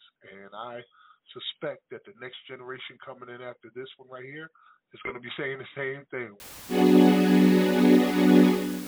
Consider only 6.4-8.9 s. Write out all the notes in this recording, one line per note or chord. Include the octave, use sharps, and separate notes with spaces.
F#3 B3 D4 F#4 G#4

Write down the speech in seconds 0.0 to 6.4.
and I suspect that the next generation coming in after this one right here is going to be saying the same thing.